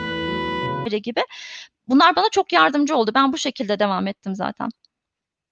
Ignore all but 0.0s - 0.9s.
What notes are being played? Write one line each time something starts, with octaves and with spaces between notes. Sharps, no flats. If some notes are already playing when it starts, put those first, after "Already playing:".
Already playing: E2 A3 B4
F#3
C#3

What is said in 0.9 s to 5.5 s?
gibi bunlar bana çok yardımcı oldu. Ben bu şekilde devam ettim zaten.